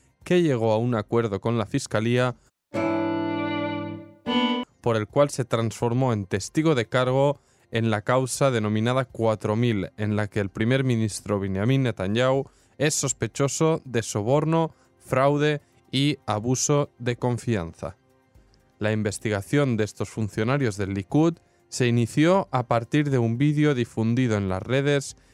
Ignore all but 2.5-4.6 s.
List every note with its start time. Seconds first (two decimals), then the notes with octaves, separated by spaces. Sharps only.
2.74 G#2 E3 D4 E4 C#5
4.26 A#3 B3 D4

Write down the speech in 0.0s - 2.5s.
que llegó a un acuerdo con la Fiscalía